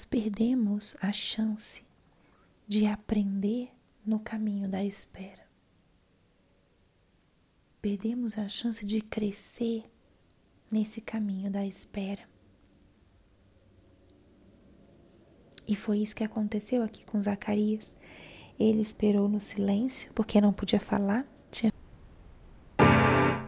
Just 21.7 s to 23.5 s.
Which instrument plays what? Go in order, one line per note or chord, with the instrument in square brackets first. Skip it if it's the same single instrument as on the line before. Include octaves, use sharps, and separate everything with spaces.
[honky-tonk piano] E2 G2 C3 A3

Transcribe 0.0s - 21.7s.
perdemos a chance de aprender no caminho da espera. Perdemos a chance de crescer nesse caminho da espera. E foi isso que aconteceu aqui com Zacarias. Ele esperou no silêncio, porque não podia falar, tinha